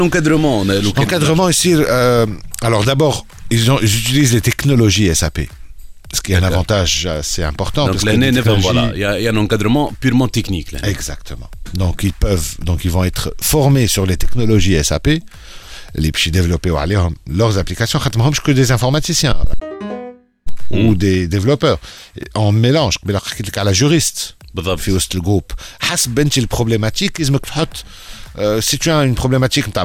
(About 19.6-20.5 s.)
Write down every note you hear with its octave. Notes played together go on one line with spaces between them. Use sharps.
D#4
G4
G#3
B3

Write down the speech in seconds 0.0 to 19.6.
l'encadrement, l'encadrement ici. Euh, alors d'abord, ils utilisent les technologies SAP. Ce qui est un D'accord. avantage assez important. Donc parce que l'année, les voilà, technologies- il y, a- il y a un encadrement purement technique. Là. Exactement. Donc ils peuvent, donc ils vont être formés sur les technologies SAP, les petits développés ou عليهم leurs applications, خاطرهمش que des informaticiens